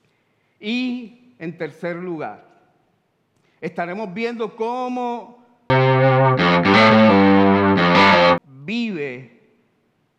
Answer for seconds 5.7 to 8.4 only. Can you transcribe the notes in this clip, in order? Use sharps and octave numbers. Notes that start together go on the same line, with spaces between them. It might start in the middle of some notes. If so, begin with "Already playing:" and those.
Already playing: C3
F2
G2
A2
A2
G2
F2
G2
F2